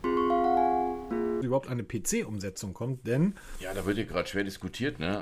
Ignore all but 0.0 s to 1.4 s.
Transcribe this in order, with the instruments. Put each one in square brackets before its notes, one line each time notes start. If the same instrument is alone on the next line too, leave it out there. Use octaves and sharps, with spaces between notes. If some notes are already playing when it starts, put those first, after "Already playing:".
[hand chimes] C4 F4 G#4 C6
C#6
F5
F#5
G#5
A#3 F4 G#4